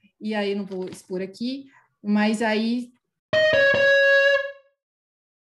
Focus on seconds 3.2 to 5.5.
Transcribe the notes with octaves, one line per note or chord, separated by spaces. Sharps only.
D#5
C#5
C#5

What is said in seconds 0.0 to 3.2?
e aí não vou expor aqui, mas aí